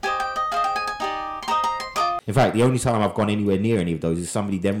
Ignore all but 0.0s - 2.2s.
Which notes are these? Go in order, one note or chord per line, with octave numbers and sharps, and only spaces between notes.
G4 C5 D#5 G#5
G5
D#5
G#4 C5 D#5 F5
G5
G#5
G#5
D#4 G4 D5
C6
G4 C5 D#5 A#5
A#5
C6
F4 A#4 D#5 D6